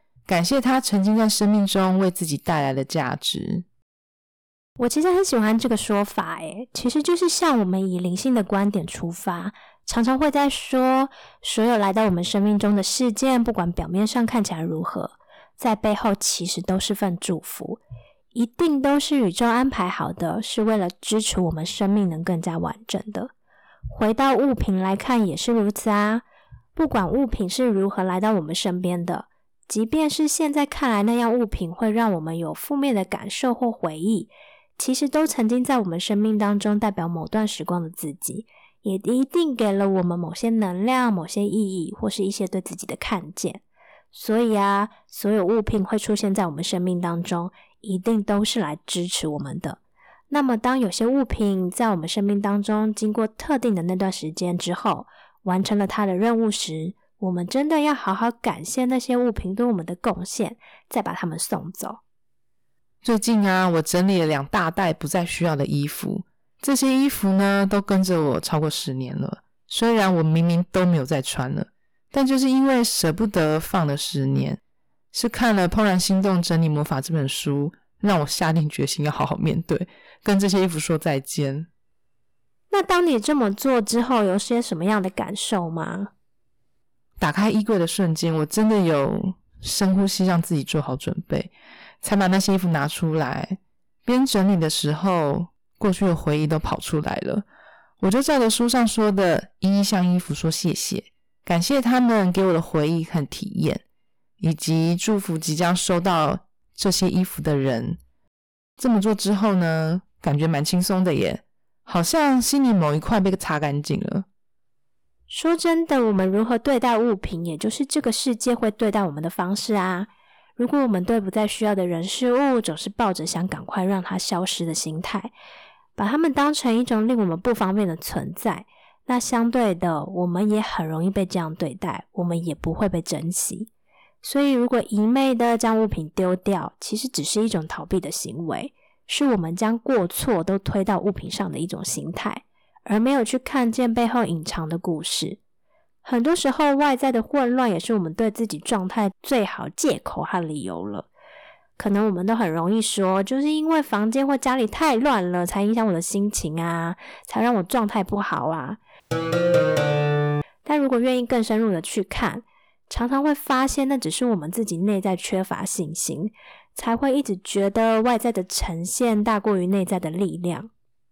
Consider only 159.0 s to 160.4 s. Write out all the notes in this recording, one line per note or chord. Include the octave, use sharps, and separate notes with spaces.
E3
F3
D#3
D3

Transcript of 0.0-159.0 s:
感谢它曾经在生命中为自己带来的价值。我其实很喜欢这个说法，诶，其实就是像我们以灵性的观点出发，常常会在说，所有来到我们生命中的事件，不管表面上看起来如何。在背后其实都是份祝福，一定都是宇宙安排好的，是为了支持我们生命能更加完整的。回到物品来看也是如此啊，不管物品是如何来到我们身边的，即便是现在看来那样物品会让我们有负面的感受或回忆，其实都曾经在我们生命当中代表某段时光的自己，也一定给了我们某些能量、某些意义，或是一些对自己的看见。所以啊，所有物品会出现在我们生命当中，一定都是来支持我们的。那么，当有些物品在我们生命当中经过特定的那段时间之后，完成了它的任务时，我们真的要好好感谢那些物品对我们的贡献，再把它们送走。最近啊，我整理了两大袋不再需要的衣服，这些衣服呢，都跟着我超过十年了。虽然我明明都没有再穿了。但就是因为舍不得放了十年，是看了《怦然心动整理魔法》这本书，让我下定决心要好好面对，跟这些衣服说再见。那当你这么做之后，有些什么样的感受吗？打开衣柜的瞬间，我真的有深呼吸，让自己做好准备，才把那些衣服拿出来。边整理的时候，过去的回忆都跑出来了。我就照着书上说的，一一向衣服说谢谢。感谢他们给我的回忆和体验，以及祝福即将收到这些衣服的人。这么做之后呢，感觉蛮轻松的耶，好像心里某一块被擦干净了。说真的，我们如何对待物品，也就是这个世界会对待我们的方式啊。如果我们对不再需要的人事物，总是抱着想赶快让它消失的心态，把它们当成一种令我们不方便的存在。那相对的，我们也很容易被这样对待，我们也不会被珍惜。所以，如果一昧的将物品丢掉，其实只是一种逃避的行为，是我们将过错都推到物品上的一种心态，而没有去看见背后隐藏的故事。很多时候，外在的混乱也是我们对自己状态最好借口和理由了。可能我们都很容易说，就是因为房间或家里太乱了，才影响我的心情啊，才让我状态不好啊。